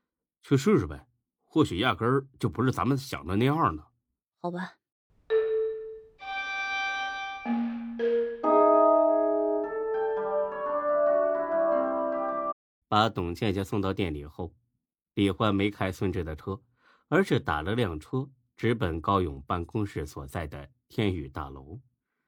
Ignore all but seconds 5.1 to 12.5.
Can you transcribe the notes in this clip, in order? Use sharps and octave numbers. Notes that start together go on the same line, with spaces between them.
A4
G5 D6
A#3
A#4
D#4 G#4 E5
A4
G5
G3
C#5
D4
E5
F#4
E4
G3
C4
G4
D6